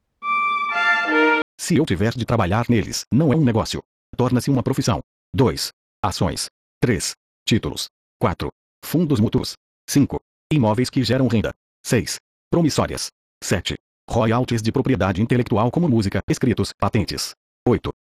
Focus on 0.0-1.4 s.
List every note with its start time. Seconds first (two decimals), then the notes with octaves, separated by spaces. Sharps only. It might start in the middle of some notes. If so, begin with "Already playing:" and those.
0.24 D6
0.72 F5 A5
1.08 D#4 A#4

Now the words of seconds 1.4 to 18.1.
Se eu tiver de trabalhar neles, não é um negócio. Torna-se uma profissão. 2. Ações. 3. Títulos. 4. Fundos mútuos. 5. Imóveis que geram renda. 6. Promissórias. 7. Royalties de propriedade intelectual como música, escritos, patentes. 8.